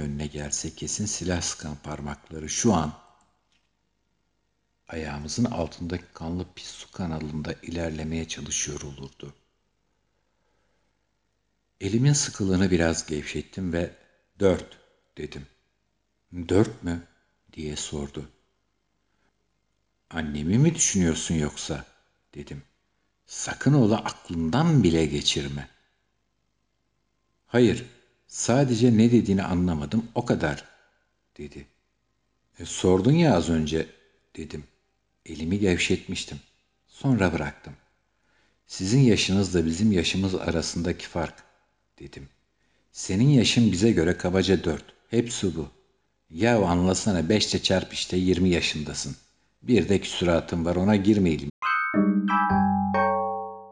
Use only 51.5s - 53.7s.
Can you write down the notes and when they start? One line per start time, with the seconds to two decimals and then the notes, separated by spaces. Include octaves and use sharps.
51.62 C6 D#6 E6 F#6 G6 C#7
51.94 G3 G#3 D4 D#4
52.28 G#5 B5 D6 E6 G6
52.50 F#2 G3 G5 G#5
52.94 A4 C#5 G5 A#5 C#6